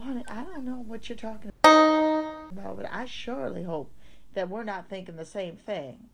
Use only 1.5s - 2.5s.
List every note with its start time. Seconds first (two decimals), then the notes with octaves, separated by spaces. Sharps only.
1.64 D#4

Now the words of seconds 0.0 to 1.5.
honey, I don't know what you're talking